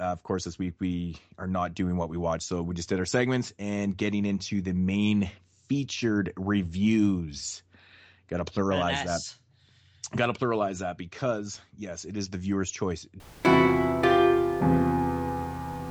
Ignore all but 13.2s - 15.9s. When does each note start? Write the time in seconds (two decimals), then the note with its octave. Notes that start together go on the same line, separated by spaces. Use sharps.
13.45 E2 C3 F3 E4 F#4
14.03 F4 G4
14.60 E2 C3 F3